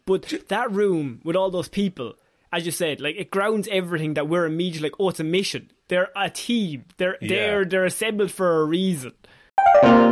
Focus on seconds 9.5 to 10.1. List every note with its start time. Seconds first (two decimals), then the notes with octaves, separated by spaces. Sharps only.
9.58 G5
9.66 F5
9.74 D5
9.82 C3 A#3 F4 C5